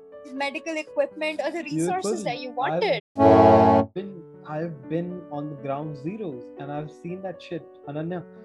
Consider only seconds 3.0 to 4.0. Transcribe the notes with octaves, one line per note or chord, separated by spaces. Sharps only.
F#2 A2 A3 C#4